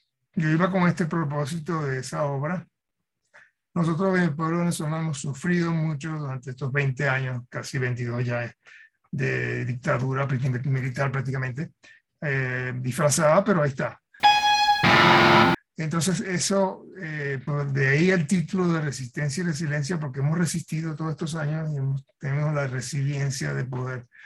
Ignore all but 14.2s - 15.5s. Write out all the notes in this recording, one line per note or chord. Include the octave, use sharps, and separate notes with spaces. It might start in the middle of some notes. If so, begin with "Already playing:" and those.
G#5
F2 A2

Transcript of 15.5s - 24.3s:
Entonces, eso, eh, pues, de ahí el título de resistencia y resiliencia, porque hemos resistido todos estos años y hemos, tenemos la resiliencia de poder